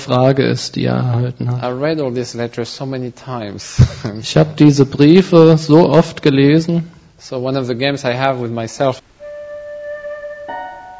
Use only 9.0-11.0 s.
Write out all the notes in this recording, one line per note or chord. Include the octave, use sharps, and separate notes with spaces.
D5
F#5 A#5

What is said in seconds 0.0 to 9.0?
Frage ist, die er erhalten hat. I read all these letters so many times. Ich habe diese Briefe so oft gelesen so one of the games I have with myself